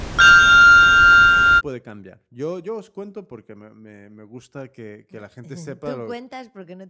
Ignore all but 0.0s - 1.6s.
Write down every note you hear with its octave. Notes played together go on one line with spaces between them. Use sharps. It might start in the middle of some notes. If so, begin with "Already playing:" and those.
F6 G6 F7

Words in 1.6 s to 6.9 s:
puede cambiar. Yo, yo os cuento porque me, me- me gusta que, que la gente sepa Tú lo cuentas porque no